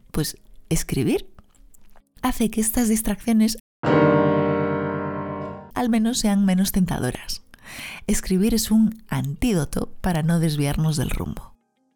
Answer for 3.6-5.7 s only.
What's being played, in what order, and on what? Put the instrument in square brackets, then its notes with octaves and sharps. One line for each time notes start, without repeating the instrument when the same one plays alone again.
[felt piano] F#1 D3 D#3 G3